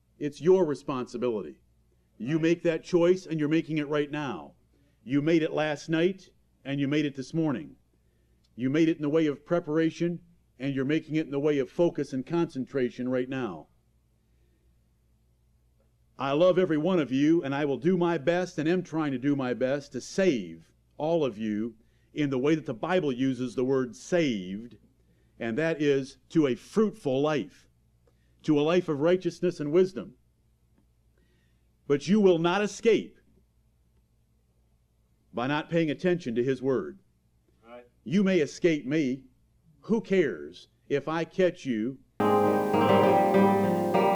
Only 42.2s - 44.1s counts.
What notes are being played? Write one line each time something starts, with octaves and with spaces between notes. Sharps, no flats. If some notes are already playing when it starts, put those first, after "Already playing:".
Already playing: G#2 G#3 A#3 C4 D4
D#3 G3
G#2 A#3
C4
G3 A#3
F3 G3
G#2 G3
F3
G3 A#3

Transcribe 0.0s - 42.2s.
it's your responsibility. You make that choice, and you're making it right now. You made it last night, and you made it this morning. You made it in the way of preparation, and you're making it in the way of focus and concentration right now. I love every one of you, and I will do my best and am trying to do my best to save all of you in the way that the Bible uses the word saved, and that is to a fruitful life, to a life of righteousness and wisdom. But you will not escape by not paying attention to His Word. Right. You may escape me. Who cares if I catch you,